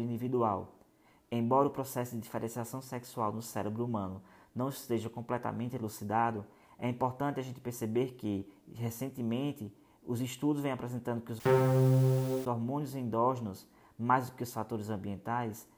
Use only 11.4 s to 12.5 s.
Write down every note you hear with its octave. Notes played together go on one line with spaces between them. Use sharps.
C3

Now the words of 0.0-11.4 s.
individual. Embora o processo de diferenciação sexual no cérebro humano não esteja completamente elucidado, é importante a gente perceber que, recentemente, os estudos vêm apresentando que os